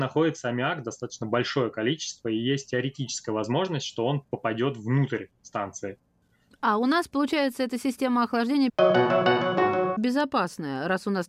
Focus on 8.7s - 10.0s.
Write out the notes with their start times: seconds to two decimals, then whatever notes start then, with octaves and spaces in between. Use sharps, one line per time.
8.79 F#3 D#5
8.94 B2 F#5
9.10 F#3 E5
9.26 B2 F#5
9.41 F#3
9.57 G#2 F#4
9.73 F#3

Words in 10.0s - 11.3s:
безопасная, раз у нас